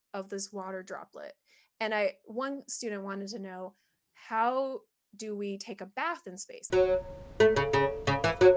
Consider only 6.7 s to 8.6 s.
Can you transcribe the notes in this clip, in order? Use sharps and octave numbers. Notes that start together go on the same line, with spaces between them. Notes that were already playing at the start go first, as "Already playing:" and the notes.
F#3
A3
C#3
C#3
C#3
E3
F#3